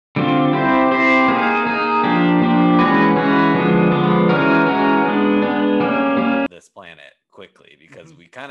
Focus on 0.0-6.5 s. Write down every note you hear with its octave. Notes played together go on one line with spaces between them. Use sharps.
D3 G3 C4 F4
C4 E4 G4 C5
C4 E4 G4 C5
A#3 D#4 G#4
A#3 D#4 G#4
F3 A#3 D4 G4
F3 A#3 D4 G4
E3 G#3 C#4 F#4 B4
E3 G#3 C#4 F#4 B4
D3 F3 G#3 B3 D4
D3 F3 G#3 B3 D4
E3 G#3 C#4 F#4 A#4
E3 G#3 C#4 F#4 A#4
G#3 B3 D4
G#3 B3 D4
G3 A#3 C#4
G3 A#3 C#4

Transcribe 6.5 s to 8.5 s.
this planet quickly because Mhm. we kind